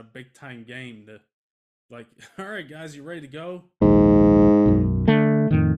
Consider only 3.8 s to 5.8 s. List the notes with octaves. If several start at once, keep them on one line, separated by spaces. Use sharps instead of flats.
A#1 D#2 G#2
B1 F#2
D3 A3
F2 A2 D#3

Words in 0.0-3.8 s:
big time game to like, all right, guys, you ready to go?